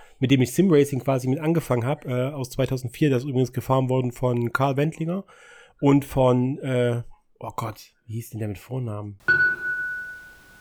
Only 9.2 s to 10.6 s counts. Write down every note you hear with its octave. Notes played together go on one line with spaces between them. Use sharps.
F#6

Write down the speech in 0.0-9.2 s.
mit dem ich Simracing quasi mit angefangen habe, äh, aus 2004. Das ist übrigens gefahren worden von Karl Wendlinger und von, oh Gott, wie hieß denn der mit Vornamen?